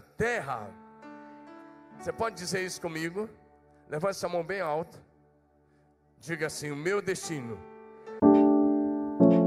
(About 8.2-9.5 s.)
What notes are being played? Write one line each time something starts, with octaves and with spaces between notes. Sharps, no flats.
A3 D4 G4
F3 A3 C#4